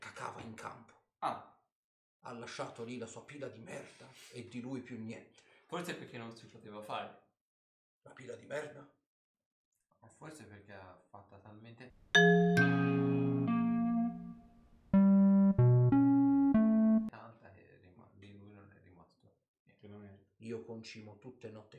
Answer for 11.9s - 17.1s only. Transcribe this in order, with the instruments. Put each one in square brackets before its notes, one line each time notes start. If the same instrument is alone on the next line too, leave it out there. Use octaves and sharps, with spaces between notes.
[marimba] F3 G#4
[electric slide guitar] B2 C#4 G#4 [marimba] G6
[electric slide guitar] A#3
[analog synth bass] G3
B2
C#4
A3